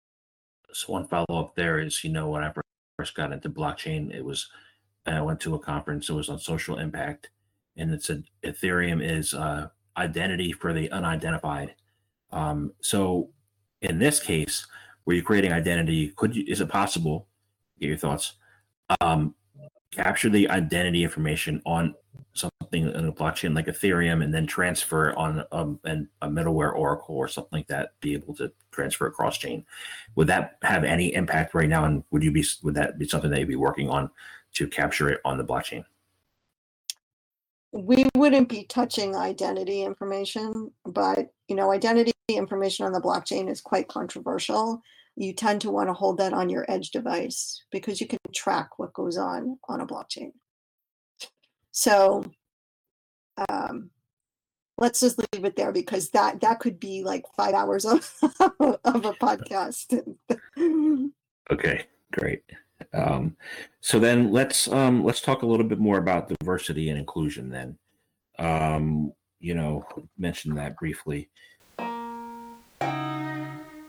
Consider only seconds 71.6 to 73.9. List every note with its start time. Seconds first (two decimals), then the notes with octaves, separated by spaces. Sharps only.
71.79 A#3
72.81 C#3 D#4 E4 F#4 G5